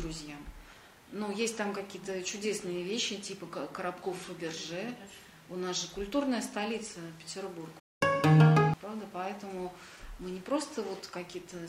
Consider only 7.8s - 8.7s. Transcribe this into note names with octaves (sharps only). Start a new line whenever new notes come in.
C#5
D#3
A#3
G#4